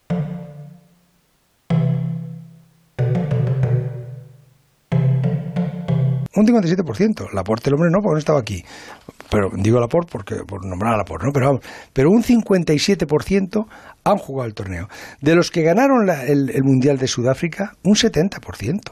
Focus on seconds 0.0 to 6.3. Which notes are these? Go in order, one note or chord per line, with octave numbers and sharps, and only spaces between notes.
D3 F3
C3 E3
B2 D3
D3 F3
B2 D3
C3
B2 D3
C3 E3
D3 F3
D3 F3
C3 E3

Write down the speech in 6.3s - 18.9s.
Un 57%. Laporte, el hombre no, porque no estaba aquí. Pero digo Laporte porque, por nombrar a Laporte, ¿no? Pero vamos, pero un 57% han jugado el torneo. De los que ganaron el, el Mundial de Sudáfrica, un 70%.